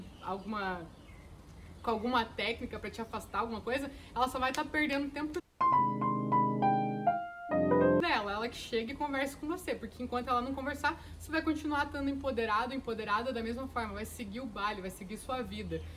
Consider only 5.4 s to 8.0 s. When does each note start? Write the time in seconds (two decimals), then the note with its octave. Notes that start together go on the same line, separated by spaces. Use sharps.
5.61 C6
5.72 C3 D#3 G#3 D4 B5
6.01 C6
6.32 B5
6.62 G5
7.07 F5
7.51 F2 C3 G3 D4 D#5
7.71 B4
7.81 C5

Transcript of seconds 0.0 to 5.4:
alguma com alguma técnica para te afastar, alguma coisa, ela só vai estar tá perdendo tempo